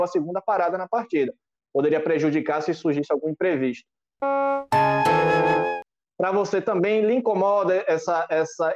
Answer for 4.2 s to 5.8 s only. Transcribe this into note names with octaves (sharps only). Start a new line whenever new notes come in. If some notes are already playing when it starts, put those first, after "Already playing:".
C#4
C#3 G#3 G#5 A5
F2 D#3 E3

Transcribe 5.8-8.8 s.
Para você também lhe incomoda essa, essa,